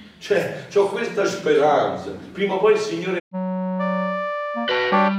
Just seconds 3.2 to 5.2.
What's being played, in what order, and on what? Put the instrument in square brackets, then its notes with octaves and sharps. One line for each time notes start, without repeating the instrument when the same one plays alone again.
[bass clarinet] F#3
[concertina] D5
[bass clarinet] A#3
[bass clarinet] F#4 [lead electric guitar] B4 A5
[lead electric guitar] G3 [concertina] D4 G4 C#5